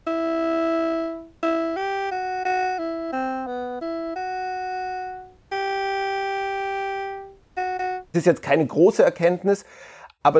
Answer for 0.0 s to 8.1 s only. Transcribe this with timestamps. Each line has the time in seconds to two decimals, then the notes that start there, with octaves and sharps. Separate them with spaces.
0.07 E4
1.43 E4
1.76 G4
2.11 F#4
2.45 F#4
2.79 E4
3.13 C4
3.47 B3
3.81 E4
4.16 F#4
5.52 G4
7.57 F#4
7.79 F#4